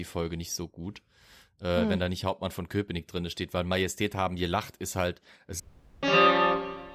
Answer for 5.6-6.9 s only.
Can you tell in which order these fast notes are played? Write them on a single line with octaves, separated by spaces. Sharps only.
C#4 G3 F3